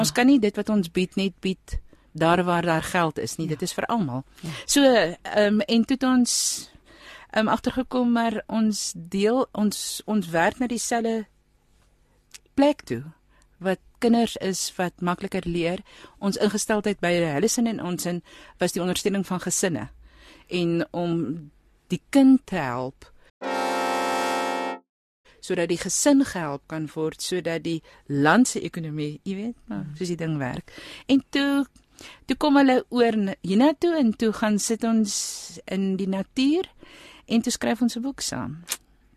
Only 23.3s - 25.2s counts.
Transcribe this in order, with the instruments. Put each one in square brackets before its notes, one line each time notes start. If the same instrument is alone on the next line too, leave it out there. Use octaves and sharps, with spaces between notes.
[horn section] G3 C4 C#4 F4 A4 A#4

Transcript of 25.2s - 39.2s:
sodat die gesin gehelp kan word sodat die land se ekonomie, jy weet, maar soos die ding werk. En toe toe kom hulle oor hiernatoe en toe gaan sit ons in die natuur en toe skryf ons 'n boek saam.